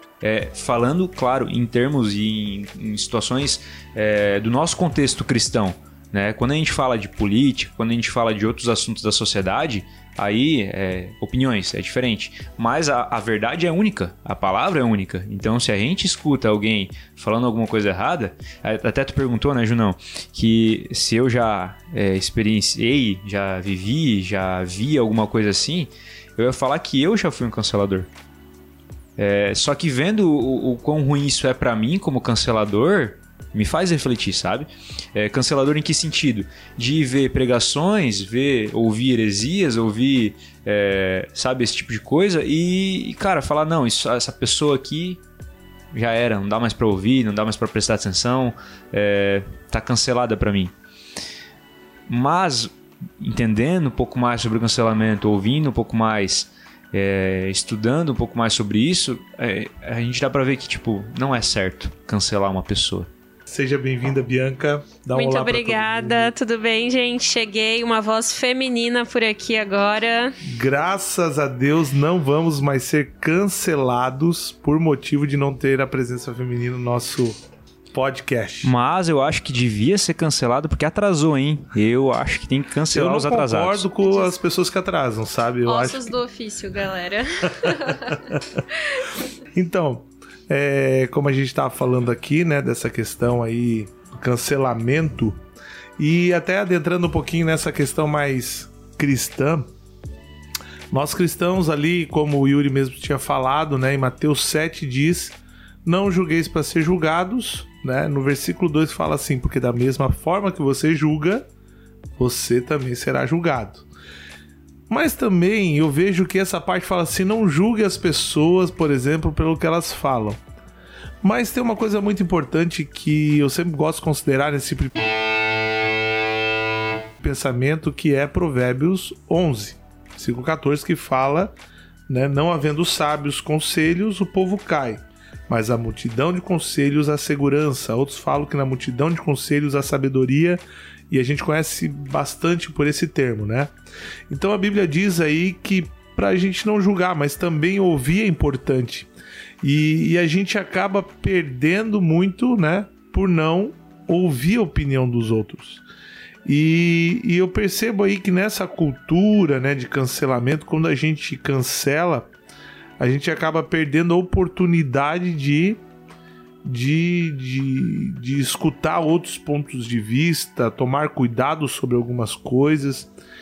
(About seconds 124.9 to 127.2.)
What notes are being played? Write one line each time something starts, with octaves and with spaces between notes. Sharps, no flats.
E4 A4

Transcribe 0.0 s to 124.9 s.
É, falando, claro, em termos e em, em situações é, do nosso contexto cristão. Né? Quando a gente fala de política, quando a gente fala de outros assuntos da sociedade, aí é, opiniões, é diferente. Mas a, a verdade é única, a palavra é única. Então, se a gente escuta alguém falando alguma coisa errada, até tu perguntou, né, Junão, que se eu já é, experienciei, já vivi, já vi alguma coisa assim, eu ia falar que eu já fui um cancelador. É, só que vendo o, o quão ruim isso é para mim como cancelador, me faz refletir, sabe? É, cancelador em que sentido? De ver pregações, ver, ouvir heresias, ouvir, é, sabe, esse tipo de coisa e, cara, falar, não, isso, essa pessoa aqui já era, não dá mais para ouvir, não dá mais para prestar atenção, é, tá cancelada para mim. Mas, entendendo um pouco mais sobre o cancelamento, ouvindo um pouco mais, é, estudando um pouco mais sobre isso, é, a gente dá pra ver que, tipo, não é certo cancelar uma pessoa. Seja bem-vinda, Bianca. Dá um Muito obrigada. Tudo bem, gente? Cheguei, uma voz feminina por aqui agora. Graças a Deus não vamos mais ser cancelados por motivo de não ter a presença feminina no nosso podcast. Mas eu acho que devia ser cancelado porque atrasou, hein? Eu acho que tem que cancelar os atrasados. Eu concordo com as pessoas que atrasam, sabe? Eu Ossos acho do ofício, galera. então, é, como a gente estava falando aqui, né, dessa questão aí cancelamento e até adentrando um pouquinho nessa questão mais cristã, nós cristãos ali, como o Yuri mesmo tinha falado, né, em Mateus 7 diz: "Não julgueis para ser julgados", né? No versículo 2 fala assim: "Porque da mesma forma que você julga, você também será julgado. Mas também eu vejo que essa parte fala assim: não julgue as pessoas, por exemplo, pelo que elas falam. Mas tem uma coisa muito importante que eu sempre gosto de considerar nesse tipo de